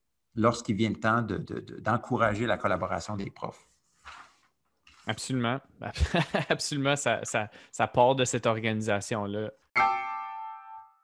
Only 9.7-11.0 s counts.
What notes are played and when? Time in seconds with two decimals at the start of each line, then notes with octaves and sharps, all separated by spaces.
9.76 G5 A5 D6 E6 C7 C#7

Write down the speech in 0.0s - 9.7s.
lorsqu'il vient le temps d'encourager la collaboration des profs. Absolument. Absolument, ça, part de cette organisation-là